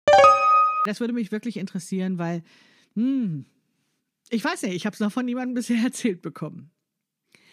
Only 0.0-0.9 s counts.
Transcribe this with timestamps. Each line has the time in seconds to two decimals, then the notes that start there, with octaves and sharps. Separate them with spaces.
0.08 D5
0.13 G5
0.18 C#5
0.24 D#6